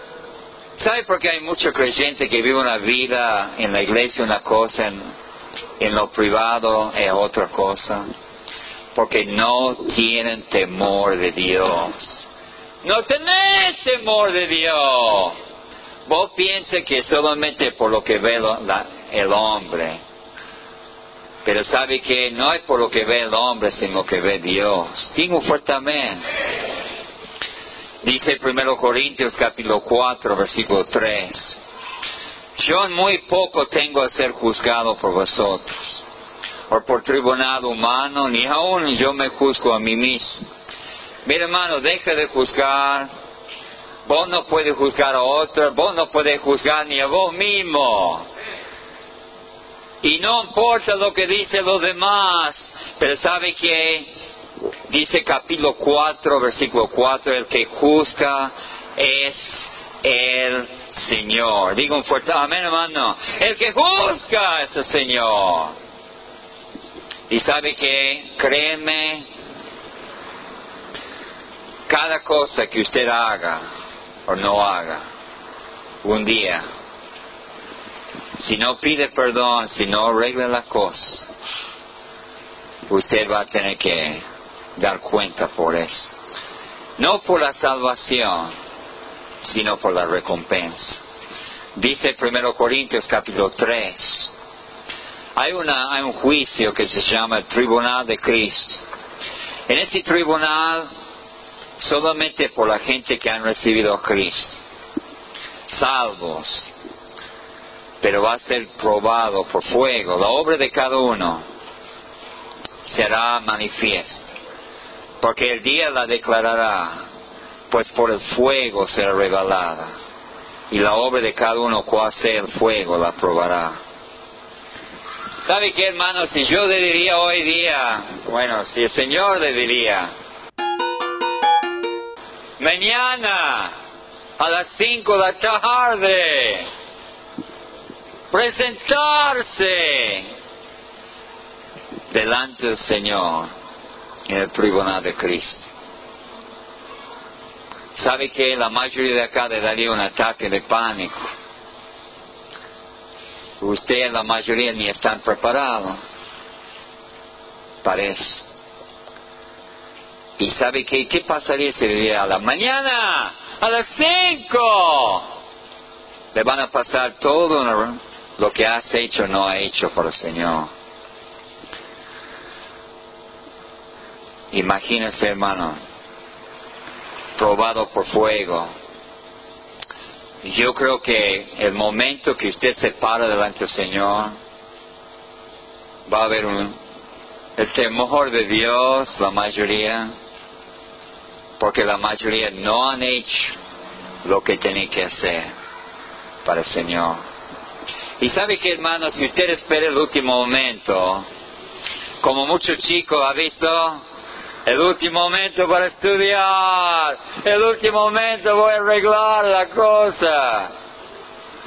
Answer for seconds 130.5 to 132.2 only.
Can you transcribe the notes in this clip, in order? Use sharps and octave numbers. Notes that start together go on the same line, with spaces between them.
F4 G#5
B4 A#5
F4 D6
B4 A#5
D5 G#5
F4
A#4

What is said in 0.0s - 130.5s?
¿Sabe por qué hay mucho creyente que vive una vida en la iglesia una cosa, en, lo privado es otra cosa? Porque no tienen temor de Dios. No tenés temor de Dios. Vos pienses que solamente por lo que ve el hombre. Pero sabe que no es por lo que ve el hombre, sino que ve Dios. Digo fuertemente. Dice 1 Corintios capítulo 4, versículo 3. Yo en muy poco tengo a ser juzgado por vosotros, o por tribunal humano, ni aún yo me juzgo a mí mismo. Mira hermano, deja de juzgar. Vos no puedes juzgar a otro, vos no puedes juzgar ni a vos mismo. Y no importa lo que dicen los demás, pero sabe que dice capítulo 4, versículo 4, el que juzga es el Señor. Digo un fuerte amén, hermano. El que juzga es el Señor. Y sabe que, créeme, cada cosa que usted haga o no haga, un día, si no pide perdón, si no arregla la cosa, usted va a tener que dar cuenta por eso. No por la salvación, sino por la recompensa. Dice 1 Corintios capítulo 3. Hay, una, hay un juicio que se llama el Tribunal de Cristo. En ese tribunal, solamente por la gente que han recibido a Cristo, salvos, pero va a ser probado por fuego. La obra de cada uno será manifiesta porque el día la declarará, pues por el fuego será revelada, y la obra de cada uno cual sea el fuego la probará. ¿Sabe qué, hermano? Si yo le diría hoy día, bueno, si el Señor le diría,